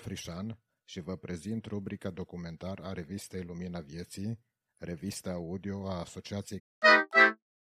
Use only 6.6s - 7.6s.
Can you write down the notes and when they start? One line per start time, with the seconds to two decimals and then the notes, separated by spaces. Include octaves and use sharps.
6.84 A3 D#4 G4 B4 D#5
7.14 A3 E4 G4 C5 E5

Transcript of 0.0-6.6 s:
Frișan și vă prezint rubrica documentar a revistei Lumina Vieții, revista audio a Asociației